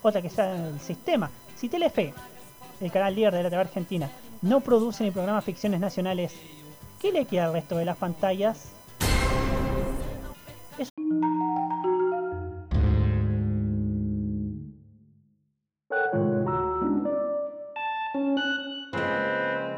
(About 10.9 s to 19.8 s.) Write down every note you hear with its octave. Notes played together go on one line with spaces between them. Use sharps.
D#4
F3
A#5
F#5
G5
A#5
F#4
F6
F5
F2
D2 G#2
A4 A#4 C#5 F#5 G5 F#6
A2 C3 D#3 G#3 F4 C#5
D2 F#4 A#5 E6
G#3 B3 C#4 D4 E4
D5
A5
C#4
F#6
C#3 F3 G#3 A#3 C4 B4